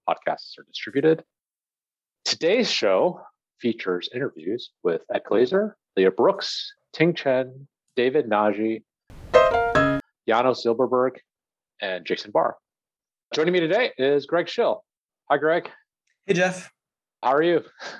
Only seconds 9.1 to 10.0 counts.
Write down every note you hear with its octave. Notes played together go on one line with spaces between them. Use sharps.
C5 D#5 E5
A#4 F5
C#3 D#5 E6 G#6